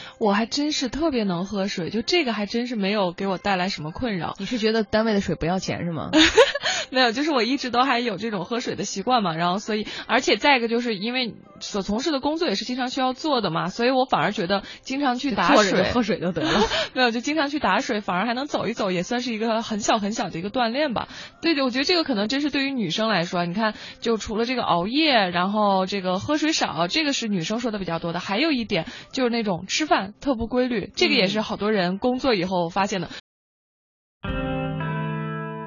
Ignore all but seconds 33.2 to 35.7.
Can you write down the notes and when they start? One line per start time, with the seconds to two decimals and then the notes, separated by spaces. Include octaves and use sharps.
34.24 F#2 D#3 G3 C4
34.80 A3 E4